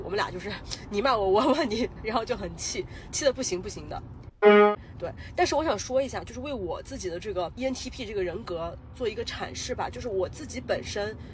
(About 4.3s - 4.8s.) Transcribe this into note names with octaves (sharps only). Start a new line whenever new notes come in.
G#3